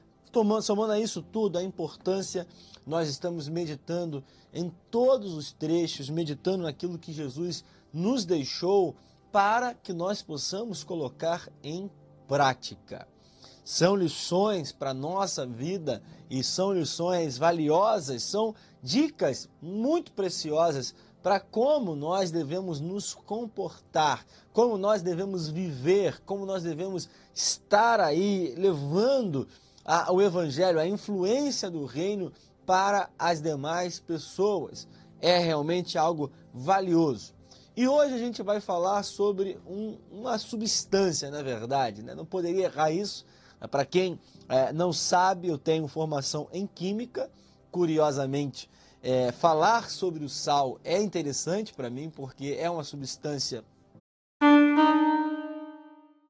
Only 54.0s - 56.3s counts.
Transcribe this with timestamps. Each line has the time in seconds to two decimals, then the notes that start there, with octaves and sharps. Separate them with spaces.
54.42 D4
54.77 D#4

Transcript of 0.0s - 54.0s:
tomando, somando a isso tudo, a importância, nós estamos meditando em todos os trechos, meditando naquilo que Jesus nos deixou para que nós possamos colocar em prática. São lições para a nossa vida e são lições valiosas, são dicas muito preciosas para como nós devemos nos comportar, como nós devemos viver, como nós devemos estar aí levando a, o Evangelho, a influência do reino para as demais pessoas. É realmente algo valioso. E hoje a gente vai falar sobre um, uma substância, na verdade, né? não poderia errar isso. Para quem é, não sabe, eu tenho formação em Química, curiosamente é, falar sobre o sal é interessante para mim porque é uma substância